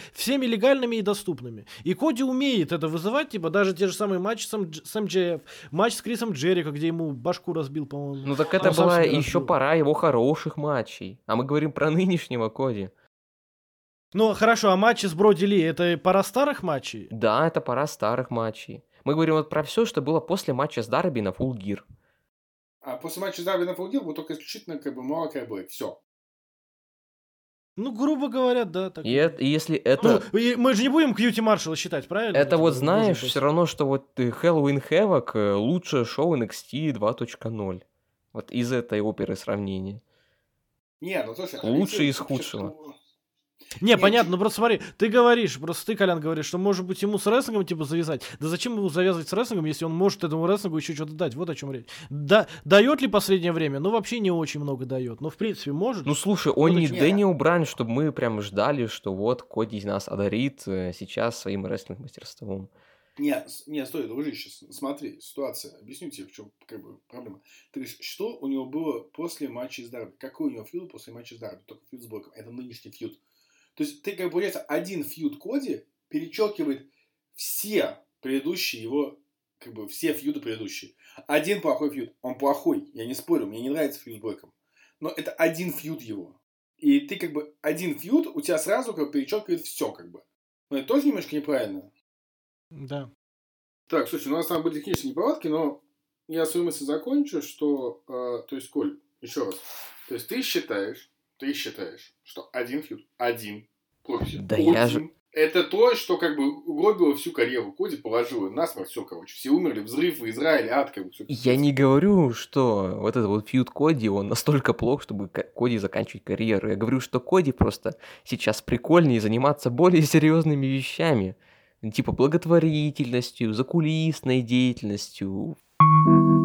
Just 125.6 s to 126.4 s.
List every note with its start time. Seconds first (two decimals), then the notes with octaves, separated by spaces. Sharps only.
125.80 D#3 C#6
126.05 G3 B3 E4